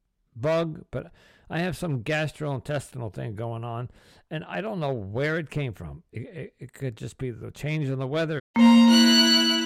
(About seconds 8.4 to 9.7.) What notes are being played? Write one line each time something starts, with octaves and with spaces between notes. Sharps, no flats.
A#3 C5 A#5
E4 F#6